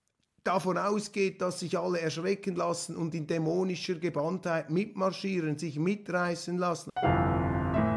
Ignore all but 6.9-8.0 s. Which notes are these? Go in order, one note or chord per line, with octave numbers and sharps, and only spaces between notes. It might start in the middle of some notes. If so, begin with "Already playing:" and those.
F#5
G1 F2 C3 E3 G3 F5
A2 E3 E5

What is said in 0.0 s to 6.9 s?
davon ausgeht, dass sich alle erschrecken lassen und in dämonischer Gebandtheit mitmarschieren, sich mitreißen lassen.